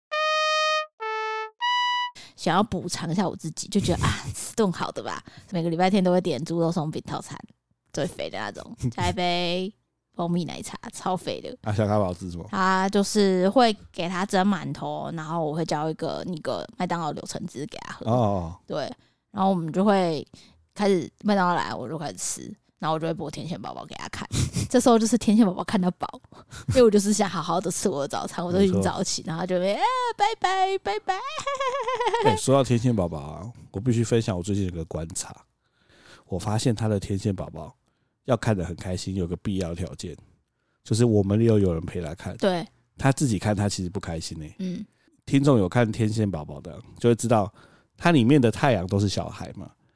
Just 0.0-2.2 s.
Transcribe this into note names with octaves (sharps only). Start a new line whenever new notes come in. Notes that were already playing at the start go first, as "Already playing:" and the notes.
D#5
A4
B5